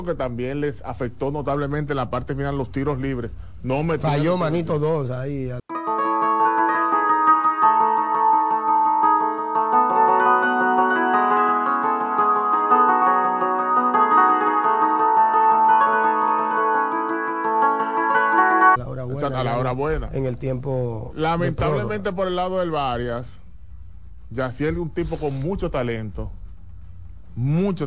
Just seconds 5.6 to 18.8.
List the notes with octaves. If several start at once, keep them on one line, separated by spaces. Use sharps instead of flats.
E4
D#5
A3
C#5
E4
A3 C#5
A3
B4
E4
D#5
E4
D#4 G#4
D#4
D#4
D#4
A3 A4
A3
D#4
A3
D#4
A3
D#4
D#4
D#4 G#4
A3
D#4
A3
B3 A4
F#3
A4
F#3
B4
B3
B3 F#5
F#3
F#3
F#5
E4
G#3 D#5
G#3
E5
G#3
C#4
G#3 A4
G#3
G#3 G#4
G#3
D#4 G#4
B3 A4
D#4 F#4
F#3 F#4 G#4
F#3
F#3
D#4
B3
A3 G#4
D#4
F#4
D#4
G#4
D#4
A3
D#4
A3
A3
D#4 A4
A3
A3 B4
C#5
A3
B4
D#4 A4
D#4
A4
A3
B4
A3
C#4
E4
E4
E4
A3
C#4
A3
E4
A3 B4 C#5
E4
F#4
E4
F#4